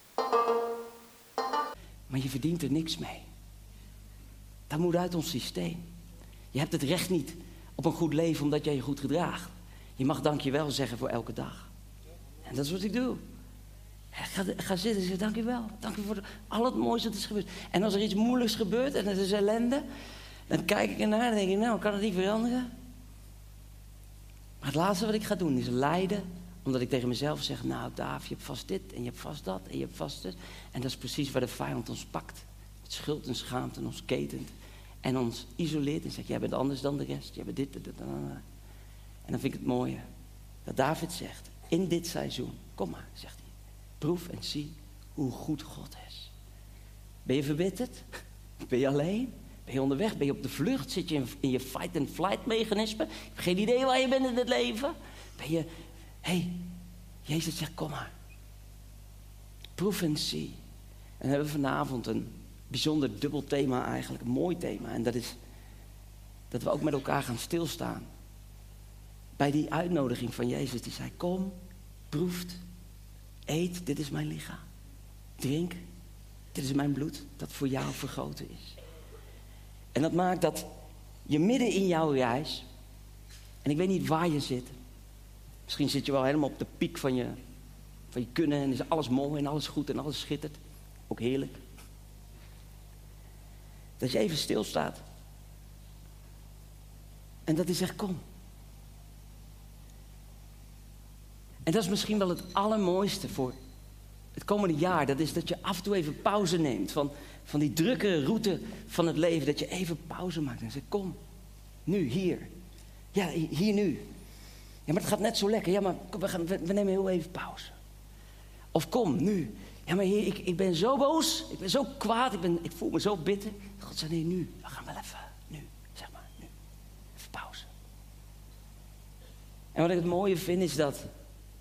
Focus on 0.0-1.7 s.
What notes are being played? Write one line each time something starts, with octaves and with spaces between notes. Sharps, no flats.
C4
A#3
A#3
C4
D4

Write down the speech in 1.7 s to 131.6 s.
Maar je verdient er niks mee. Dat moet uit ons systeem. Je hebt het recht niet op een goed leven omdat jij je goed gedraagt. Je mag dankjewel zeggen voor elke dag. En dat is wat ik doe. Ga, ga zitten en zeg dankjewel. Dank u voor al het mooiste dat is gebeurd. En als er iets moeilijks gebeurt en het is ellende, dan kijk ik ernaar en denk ik, nou, kan het niet veranderen? Maar het laatste wat ik ga doen is lijden, omdat ik tegen mezelf zeg, nou Daaf, je hebt vast dit en je hebt vast dat en je hebt vast dit. En dat is precies waar de vijand ons pakt. Het schuld en schaamte ons ketent en ons isoleert en zegt, jij bent anders dan de rest, jij bent dit, dit, dit, dit. En dan vind ik het mooie dat David zegt, in dit seizoen, kom maar, zegt hij. Proef en zie hoe goed God is. Ben je verbitterd? Ben je alleen? Ben je onderweg? Ben je op de vlucht? Zit je in, je fight-and-flight mechanisme? Heb geen idee waar je bent in het leven. Ben je... Hé, hey, Jezus zegt, kom maar. Proef en zie. En dan hebben we vanavond een bijzonder dubbel thema eigenlijk. Een mooi thema. En dat is dat we ook met elkaar gaan stilstaan. Bij die uitnodiging van Jezus. Die zei, kom, proeft Eet, dit is mijn lichaam. Drink, dit is mijn bloed dat voor jou vergoten is. En dat maakt dat je midden in jouw reis, en ik weet niet waar je zit. Misschien zit je wel helemaal op de piek van je, van je kunnen en is alles mooi en alles goed en alles schittert. Ook heerlijk. Dat je even stilstaat. En dat hij zegt, kom. En dat is misschien wel het allermooiste voor het komende jaar. Dat is dat je af en toe even pauze neemt van, van die drukke route van het leven. Dat je even pauze maakt en zegt, kom, nu, hier. Ja, hier nu. Ja, maar het gaat net zo lekker. Ja, maar we, gaan, we, nemen heel even pauze. Of kom, nu. Ja, maar heer, ik, ik ben zo boos. Ik ben zo kwaad. Ik, ben, ik voel me zo bitter. God zei, nee, nu. We gaan wel even, nu. Zeg maar, nu. Even pauze. En wat ik het mooie vind is dat